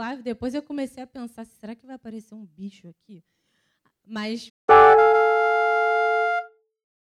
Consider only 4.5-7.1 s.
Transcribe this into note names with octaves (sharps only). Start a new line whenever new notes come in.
G4 A4 D5 F#5 G#5 E6
F5
F5